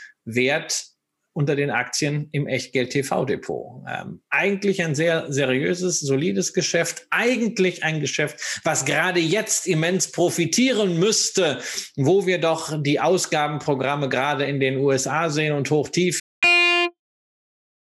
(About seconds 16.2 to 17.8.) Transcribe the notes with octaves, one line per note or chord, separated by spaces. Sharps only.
F4